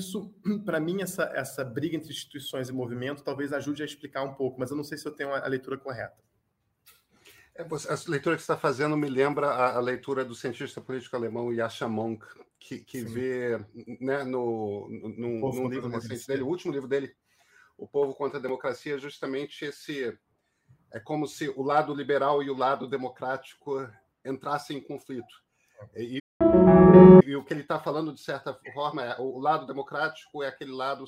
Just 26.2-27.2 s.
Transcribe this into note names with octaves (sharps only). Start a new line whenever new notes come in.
E4
F#3
E3
F#3
G#3
F#3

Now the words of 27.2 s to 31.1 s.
e, o que ele está falando, de certa forma, é o lado democrático é aquele lado